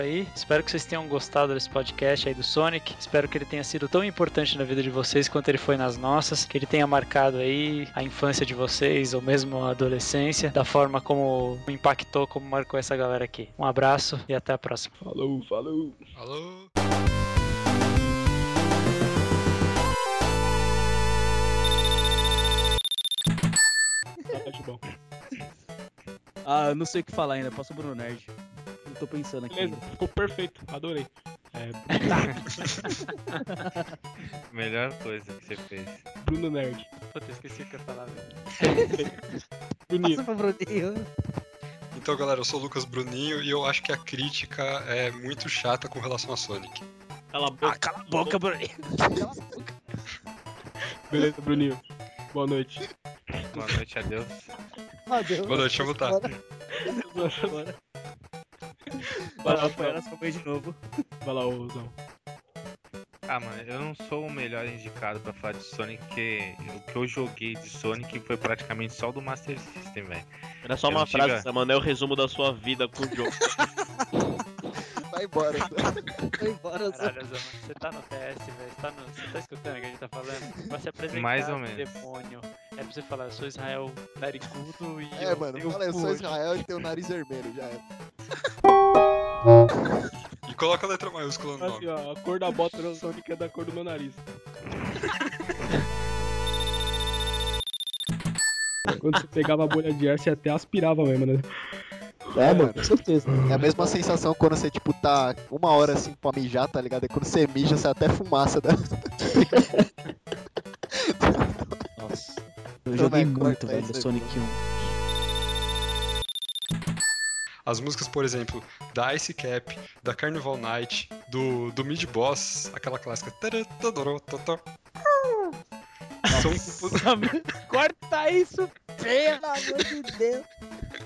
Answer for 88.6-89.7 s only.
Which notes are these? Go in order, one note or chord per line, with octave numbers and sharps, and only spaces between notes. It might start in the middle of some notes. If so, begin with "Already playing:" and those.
G4 C#6
D#5 G#5
A#2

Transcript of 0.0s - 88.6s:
aí. Espero que vocês tenham gostado desse podcast aí do Sonic. Espero que ele tenha sido tão importante na vida de vocês quanto ele foi nas nossas. Que ele tenha marcado aí a infância de vocês, ou mesmo a adolescência, da forma como impactou, como marcou essa galera aqui. Um abraço e até a próxima. Falou, falou. Alô? Acho bom. Ah, eu não sei o que falar ainda, passa o Bruno Nerd. Não tô pensando aqui. Beleza, ainda. ficou perfeito. Adorei. É, Melhor coisa que você fez. Bruno Nerd. Puta, esqueci o que eu ia falar, velho. Bruninho. Passa pro Bruninho. Então, galera, eu sou o Lucas Bruninho e eu acho que a crítica é muito chata com relação a Sonic. Cala a boca. Ah, cala a boca, Bruninho. Beleza, Bruninho. Boa noite. Boa noite, adeus. Adeus. Boa noite, deixa eu voltar. Bora. Lá, Vai lá, sua vez de novo. Vai lá, Zão. Ah, mano, eu não sou o melhor indicado pra falar de Sonic, porque o que eu joguei de Sonic foi praticamente só o do Master System, velho. Era só Eu uma tive frase, mano. É o resumo da sua vida com o jogo. Vai embora. Vai embora. Caralho, Zama, você tá no TS, velho. Você tá, no... você tá escutando o que a gente tá falando? Pra se apresentar, Mais ou menos. demônio. É pra você falar, eu sou Israel narigudo e. É, eu mano, fala, eu sou. Israel e tenho o nariz vermelho, já é.